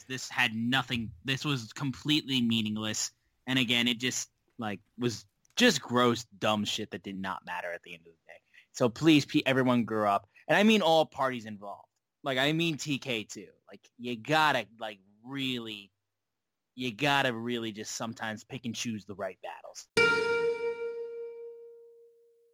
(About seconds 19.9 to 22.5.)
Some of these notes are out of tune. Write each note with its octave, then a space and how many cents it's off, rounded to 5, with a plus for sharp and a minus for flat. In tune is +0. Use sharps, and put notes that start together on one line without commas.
A#4 +0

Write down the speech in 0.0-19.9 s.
This had nothing this was completely meaningless. And again, it just like was just gross, dumb shit that did not matter at the end of the day. So please, everyone grew up. and I mean all parties involved. Like I mean TK too. Like you gotta like really, you gotta really just sometimes pick and choose the right battles.